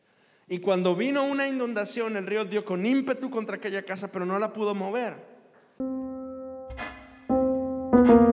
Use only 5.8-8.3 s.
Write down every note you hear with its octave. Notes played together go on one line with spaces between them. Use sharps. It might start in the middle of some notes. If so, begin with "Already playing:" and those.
Already playing: C4
C4
B3
A#3